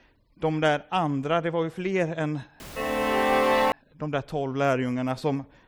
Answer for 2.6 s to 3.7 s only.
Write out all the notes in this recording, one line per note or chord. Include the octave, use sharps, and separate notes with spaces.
D3 A3 C4
G4
A4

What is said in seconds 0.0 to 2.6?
de där andra, det var ju fler än